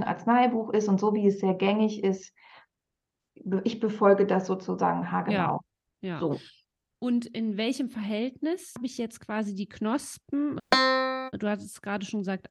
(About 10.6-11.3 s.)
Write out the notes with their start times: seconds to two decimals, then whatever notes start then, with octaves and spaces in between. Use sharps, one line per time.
10.72 C4